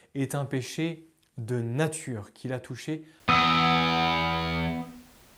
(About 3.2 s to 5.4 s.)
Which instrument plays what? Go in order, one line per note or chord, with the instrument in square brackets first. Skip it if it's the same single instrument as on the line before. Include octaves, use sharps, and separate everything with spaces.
[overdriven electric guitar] E2 [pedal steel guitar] B3 E6 [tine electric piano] D#6